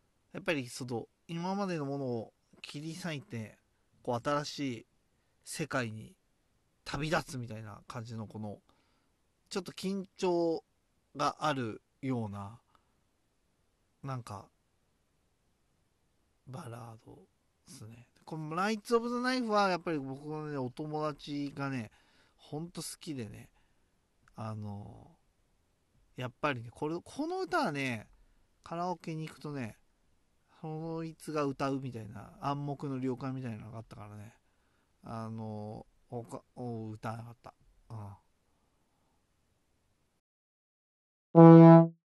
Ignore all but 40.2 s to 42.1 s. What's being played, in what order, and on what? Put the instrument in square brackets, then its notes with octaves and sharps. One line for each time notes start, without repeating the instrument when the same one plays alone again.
[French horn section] E3